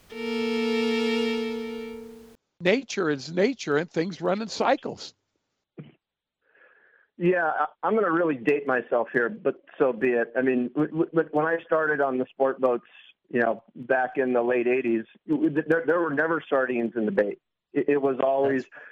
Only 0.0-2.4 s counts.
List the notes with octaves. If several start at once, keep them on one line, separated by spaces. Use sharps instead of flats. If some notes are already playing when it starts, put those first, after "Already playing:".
A#3 A4 A#4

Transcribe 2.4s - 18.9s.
nature is nature and things run in cycles. Yeah, I'm going to really date myself here, but so be it. I mean, when I started on the sport boats, you know, back in the late '80s, there, there were never sardines in the bait. It, it was always